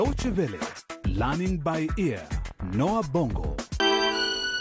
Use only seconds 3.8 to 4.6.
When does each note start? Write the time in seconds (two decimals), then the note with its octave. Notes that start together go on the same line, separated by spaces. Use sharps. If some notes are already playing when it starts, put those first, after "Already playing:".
Already playing: A3 E4 G4 G6
4.14 F#6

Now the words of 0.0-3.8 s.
Deutsche Welle, Learning by Ear, Noah Bongo,